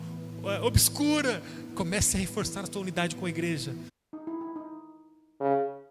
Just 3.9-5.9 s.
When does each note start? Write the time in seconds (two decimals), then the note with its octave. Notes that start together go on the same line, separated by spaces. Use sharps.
4.13 D#4
4.27 E4
4.41 E4
4.56 D#4
5.40 C#3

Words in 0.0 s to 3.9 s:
é, obscura. Comece a reforçar a sua unidade com a igreja,